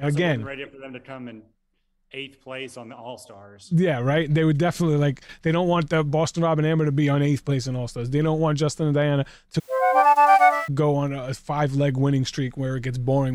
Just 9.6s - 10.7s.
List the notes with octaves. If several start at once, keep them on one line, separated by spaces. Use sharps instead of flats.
C5 E5
F#5
D4 G5
A5
D4 A5
G5
D4 F#5
E5